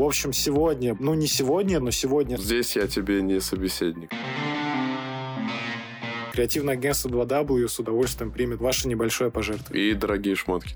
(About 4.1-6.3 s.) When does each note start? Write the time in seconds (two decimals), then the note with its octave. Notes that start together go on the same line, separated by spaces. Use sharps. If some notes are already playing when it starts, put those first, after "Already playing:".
4.12 A#2
4.24 C3
4.36 D3
4.55 D3
4.73 C3
5.36 A2
5.48 A#2
6.03 A#2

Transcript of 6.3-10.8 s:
Креативное агентство 2W с удовольствием примет ваше небольшое пожертвование. И дорогие шмотки.